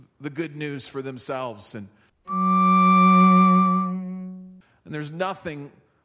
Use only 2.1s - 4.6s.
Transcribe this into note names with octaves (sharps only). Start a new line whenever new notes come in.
F#3 D6